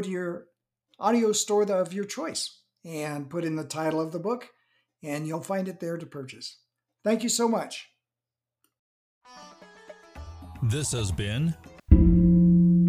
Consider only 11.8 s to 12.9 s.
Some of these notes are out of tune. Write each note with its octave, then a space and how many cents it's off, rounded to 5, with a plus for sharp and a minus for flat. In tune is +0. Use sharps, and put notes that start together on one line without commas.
F3 +0 E4 +0